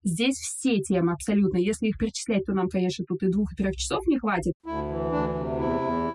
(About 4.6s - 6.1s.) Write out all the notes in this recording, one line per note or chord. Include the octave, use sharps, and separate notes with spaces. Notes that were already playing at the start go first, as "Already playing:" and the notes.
D2 E4
E3
D2 D4
C3
E2 E4
E2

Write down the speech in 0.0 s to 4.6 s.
Здесь все темы абсолютно. Если их перечислять, то нам, конечно, тут и двух, и трех часов не хватит.